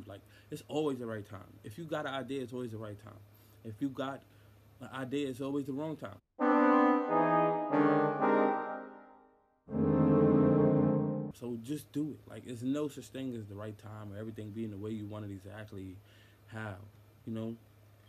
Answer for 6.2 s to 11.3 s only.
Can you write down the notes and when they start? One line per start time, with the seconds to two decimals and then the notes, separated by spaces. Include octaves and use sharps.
6.39 B3 C4 D4
7.09 E3 D#4 G#4
7.69 D3 D#3 G#3 C#4 D4
8.20 G#3 C4 D4 D#4 G4 A#4
9.69 F2 D3 D#3 G#3 A3 C4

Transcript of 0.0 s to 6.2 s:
Like it's always the right time. If you got an idea, it's always the right time. If you got an idea, it's always the wrong time.